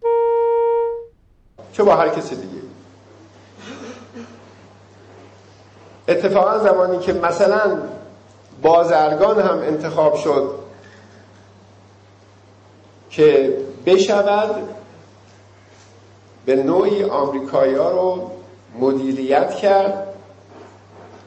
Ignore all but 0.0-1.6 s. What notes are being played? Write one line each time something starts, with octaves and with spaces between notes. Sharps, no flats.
A#4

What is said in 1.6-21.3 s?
چه با هر کسی دیگه. اتفاقا زمانی که مثلا بازرگان هم انتخاب شد که بشود به نوعی آمریکایی ها رو مدیریت کرد